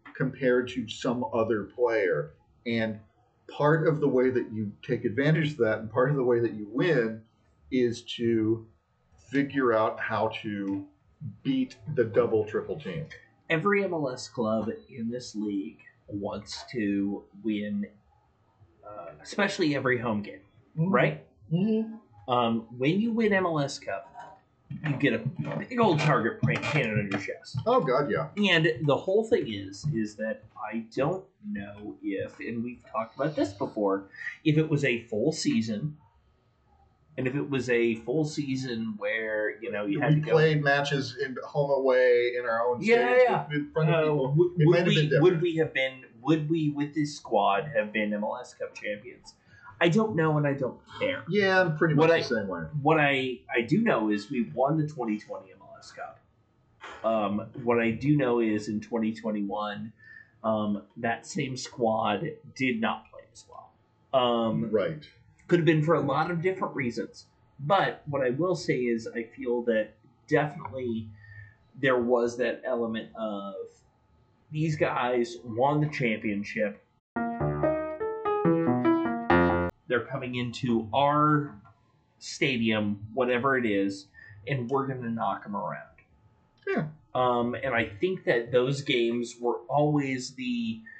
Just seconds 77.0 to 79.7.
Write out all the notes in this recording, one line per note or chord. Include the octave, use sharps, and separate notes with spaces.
A#3
D2
D#4
A4
G#4
E3
B2
E4
A#3
F2
F2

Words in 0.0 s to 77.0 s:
compared to some other player, and part of the way that you take advantage of that, and part of the way that you win, is to figure out how to beat the double triple team. every MLS club in this league wants to win, uh, especially every home game, right? Mm-hmm. Um, when you win MLS Cup, you get a big old target print painted on your chest. Oh God, yeah. And the whole thing is, is that I don't know if, and we've talked about this before, if it was a full season, and if it was a full season where you know you had we to go played matches in home away in our own Yeah, yeah. in front of Uh, people. would, would we would we have been would we with this squad have been MLS Cup champions? I don't know, and I don't care. Yeah, I'm pretty What much I- the same way. What I I do know is we won the 2020 MLS Cup. Um, what I do know is in 2021, um, that same squad did not play as well. Um, Right. could have been for a lot of different reasons. But what I will say is, I feel that definitely there was that element of these guys won the championship.